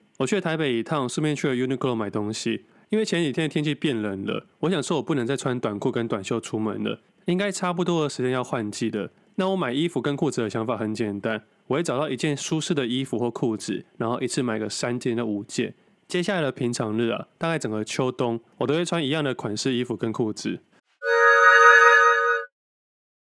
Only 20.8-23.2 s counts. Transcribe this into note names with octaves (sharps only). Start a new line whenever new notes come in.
A#4 C#5 D#6 F#6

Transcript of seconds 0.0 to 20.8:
我去台北一趟，顺便去了 Uniqlo 买东西。因为前几天的天气变冷了，我想说我不能再穿短裤跟短袖出门了，应该差不多的时间要换季了。那我买衣服跟裤子的想法很简单，我会找到一件舒适的衣服或裤子，然后一次买个三件到五件。接下来的平常日啊，大概整个秋冬，我都会穿一样的款式衣服跟裤子。